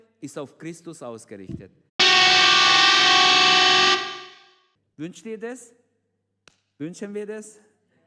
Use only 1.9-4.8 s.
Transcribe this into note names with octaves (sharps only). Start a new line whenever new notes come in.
F#4 G4